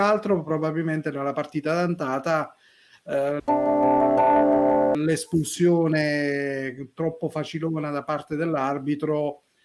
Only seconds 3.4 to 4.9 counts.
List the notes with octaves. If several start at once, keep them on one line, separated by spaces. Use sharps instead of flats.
C3 D4
A3
C3
A3
C3 D4
A3
C3
A3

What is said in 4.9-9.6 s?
l'espulsione troppo facilona da parte dell'arbitro